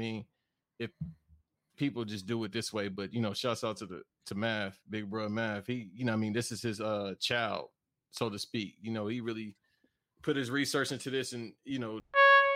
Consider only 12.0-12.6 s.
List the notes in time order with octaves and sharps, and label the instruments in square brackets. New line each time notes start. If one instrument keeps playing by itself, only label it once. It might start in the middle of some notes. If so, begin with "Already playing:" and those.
[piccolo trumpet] C#5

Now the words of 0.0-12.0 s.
mean? If people just do it this way. But you know, shouts out to the to Math, Big Bro Math. He, you know, I mean, this is his uh child, so to speak. You know, he really put his research into this, and you know,